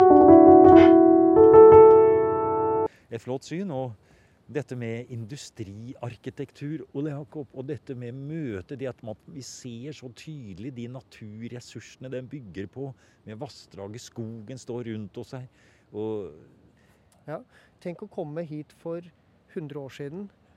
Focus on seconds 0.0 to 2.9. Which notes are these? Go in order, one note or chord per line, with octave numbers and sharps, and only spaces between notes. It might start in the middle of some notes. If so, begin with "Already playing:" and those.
Already playing: F#4 G4
D4
D4
E4
F#4
F#4
E4
F#4
A4
A4
A4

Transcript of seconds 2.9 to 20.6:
et flott syn. og dette med industriarkitektur Ole Jakob, og dette med møte, det at man, vi ser så tydelig de naturressursene den bygger på, med vassdraget, skogen står rundt oss her. Og ja, tenk å komme hit for 100 år siden,